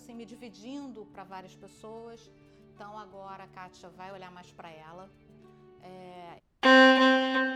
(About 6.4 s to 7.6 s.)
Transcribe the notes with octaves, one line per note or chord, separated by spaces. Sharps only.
C4
C4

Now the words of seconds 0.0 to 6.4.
assim me dividindo para várias pessoas. Então agora a Kátia vai olhar mais para ela. É,